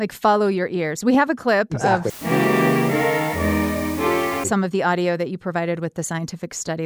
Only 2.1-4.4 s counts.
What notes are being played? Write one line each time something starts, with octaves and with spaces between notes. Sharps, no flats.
C#3 E3 G#3 A#3 F#4 G4
D#3 A4 A#4 F5
E2 G#3 D#4 D5
C#4 F4 G4 A4